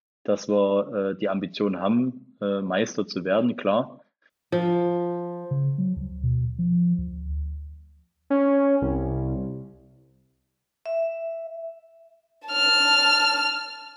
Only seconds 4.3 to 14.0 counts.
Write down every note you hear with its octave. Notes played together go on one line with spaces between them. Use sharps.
F3
C#3
F#3
D2
B2
F3
D2
C#4
C2
E5
A5 F6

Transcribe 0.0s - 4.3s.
Dass wir äh, die Ambition haben, äh, Meister zu werden, klar.